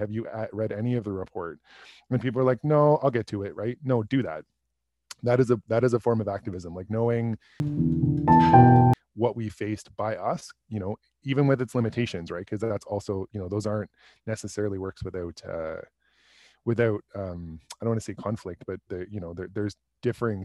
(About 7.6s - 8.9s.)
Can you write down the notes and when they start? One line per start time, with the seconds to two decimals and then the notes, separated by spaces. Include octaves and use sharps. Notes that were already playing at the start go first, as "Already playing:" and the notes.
Already playing: D3
7.77 E2
8.03 D3
8.28 E2 A5
8.53 B2 G5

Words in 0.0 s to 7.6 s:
Have you uh, read any of the report? And people are like no i'll get to it right? No do that. That is a that is a form of activism like knowing